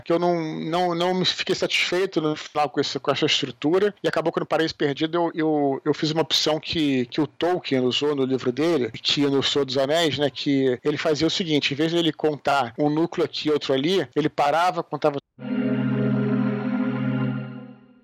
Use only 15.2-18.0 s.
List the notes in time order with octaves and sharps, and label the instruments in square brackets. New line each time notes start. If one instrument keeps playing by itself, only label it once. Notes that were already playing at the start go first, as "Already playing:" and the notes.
[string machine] C3 G#3 B3 C4 F6